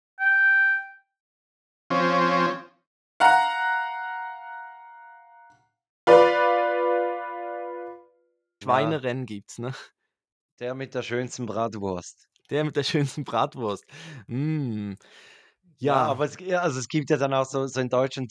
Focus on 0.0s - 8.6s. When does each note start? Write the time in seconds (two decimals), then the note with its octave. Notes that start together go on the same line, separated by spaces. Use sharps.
0.20 G5
1.90 F3 C4 C#4
3.20 F5 F#5 A#5
6.07 F4 B4 D5